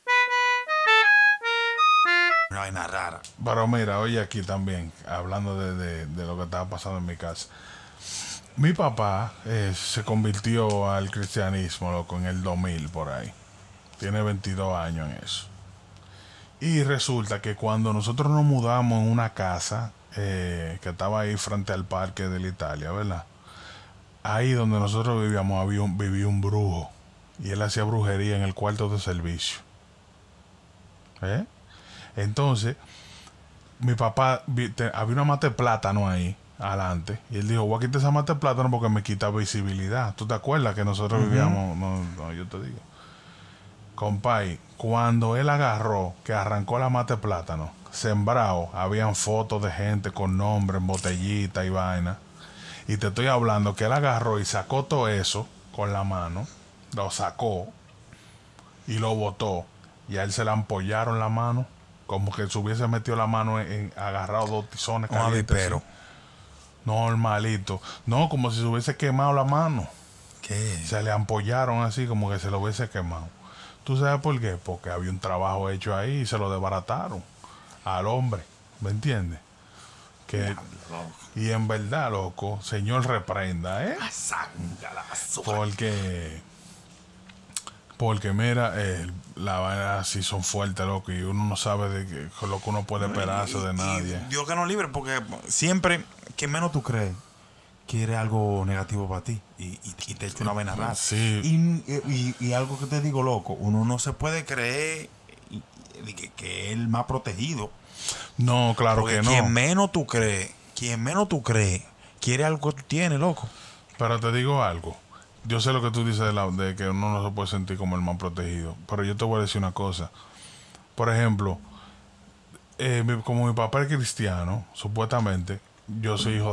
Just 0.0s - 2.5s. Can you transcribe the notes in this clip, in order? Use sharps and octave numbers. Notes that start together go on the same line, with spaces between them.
B4
B4
D#5
A4
G#5
A#4
D#6
F4
E5